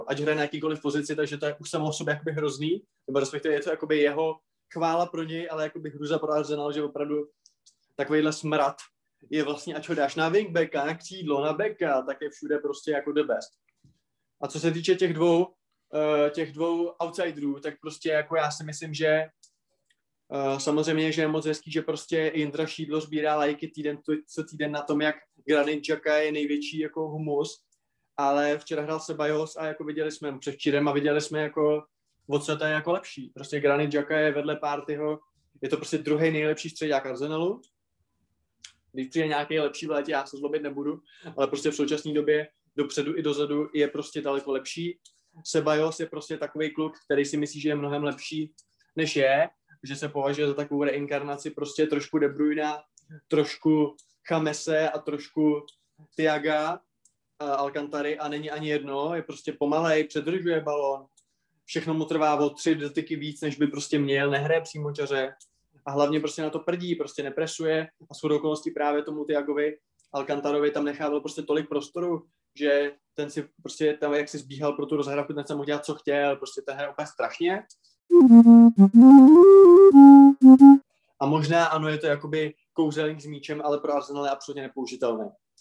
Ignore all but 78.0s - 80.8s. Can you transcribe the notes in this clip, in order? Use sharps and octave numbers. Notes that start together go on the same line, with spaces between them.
F4
C4
A#3
A#3
G3
A#3
C4
C#4
C4
D#4
F4
G4
F4
G4
C#4
C4
C#4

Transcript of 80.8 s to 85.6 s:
A možná ano, je to jakoby kouzelník s míčem, ale pro Arsenal je absolutně nepoužitelný.